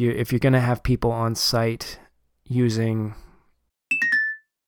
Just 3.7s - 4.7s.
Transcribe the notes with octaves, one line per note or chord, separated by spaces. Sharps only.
E7
A#6
A6